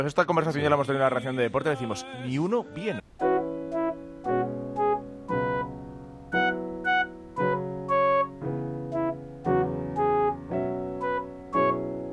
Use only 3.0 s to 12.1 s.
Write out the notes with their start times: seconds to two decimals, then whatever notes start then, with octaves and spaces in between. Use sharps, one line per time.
3.21 E3 C#4 E4 F#4 B4
3.73 E4
4.25 B2 G#3 C#4 F#4
4.77 G#4
5.29 C#2 B2 F#3 B4
6.33 F#3 B3 E4 B4 F#5
6.85 F#5
7.37 C#3 F#3 C#4 B4
7.89 C#5
8.41 C#3 E3 B3
8.93 E4
9.46 E2 C#3 F#3 C#4 F#4
9.97 G#4
10.49 B2 F#3 C#4 F#4 E5
11.01 B4
11.53 B2 F#3 C#4 E4 G#4 C#5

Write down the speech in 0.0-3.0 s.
Esta conversación ya la hemos tenido en la reacción de deporte. Decimos, ni uno bien.